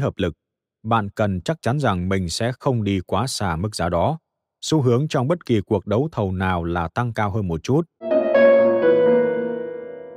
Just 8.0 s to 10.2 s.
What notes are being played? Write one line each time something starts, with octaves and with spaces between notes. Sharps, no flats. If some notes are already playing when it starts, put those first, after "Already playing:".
Already playing: A#2 A#3 E5
C#4 D#5
A#2 C#5
A#2
E3 B4
A#3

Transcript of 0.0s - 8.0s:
hợp lực, bạn cần chắc chắn rằng mình sẽ không đi quá xa mức giá đó. Xu hướng trong bất kỳ cuộc đấu thầu nào là tăng cao hơn một chút,